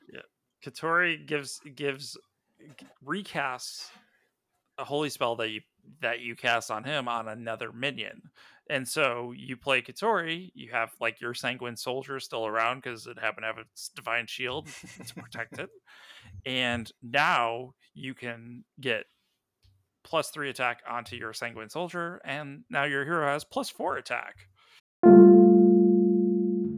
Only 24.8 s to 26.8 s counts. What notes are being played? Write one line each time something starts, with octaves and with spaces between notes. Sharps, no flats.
G3 A3 F4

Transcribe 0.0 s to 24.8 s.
Yeah. Kotori gives gives recasts a holy spell that you that you cast on him on another minion, And so you play Kotori, you have like your Sanguine Soldier still around because it happened to have its Divine Shield to protect it. And now you can get plus three attack onto your Sanguine Soldier, and now your hero has plus four attack.